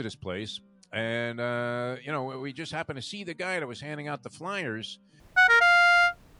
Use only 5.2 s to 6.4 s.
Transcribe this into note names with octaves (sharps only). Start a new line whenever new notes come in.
F#5
A#4
F5